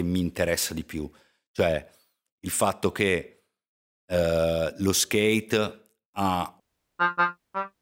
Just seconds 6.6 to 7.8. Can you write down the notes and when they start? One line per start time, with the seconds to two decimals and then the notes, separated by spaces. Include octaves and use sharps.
7.00 F3
7.18 F3
7.55 G3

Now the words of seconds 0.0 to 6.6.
mi interessa di più, cioè il fatto che eh, lo skate ha